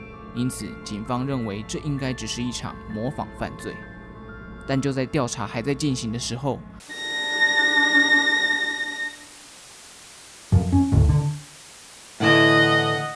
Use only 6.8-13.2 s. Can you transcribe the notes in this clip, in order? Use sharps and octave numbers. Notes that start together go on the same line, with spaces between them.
D4 A#6
F#2 F3
C#4
G1 D2 A2
D3
A2 D3 E3 D#5 F#5